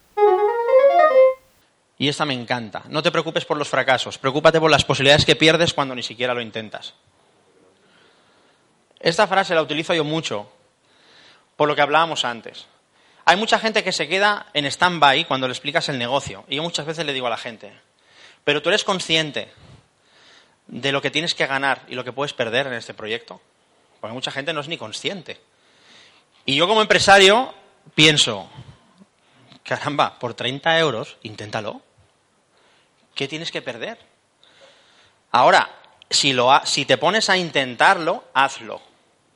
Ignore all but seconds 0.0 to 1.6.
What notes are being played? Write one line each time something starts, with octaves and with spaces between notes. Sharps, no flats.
G#4
F#4
G#4
A#4
A#4
C5
C#5
F5
D#5
C5